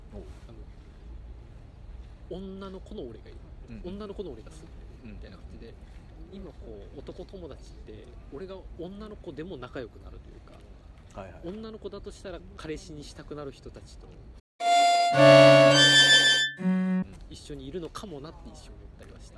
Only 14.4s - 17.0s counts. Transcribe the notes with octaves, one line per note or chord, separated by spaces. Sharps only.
F5
C#3 D4 C#5 E5
G6 A6
F#3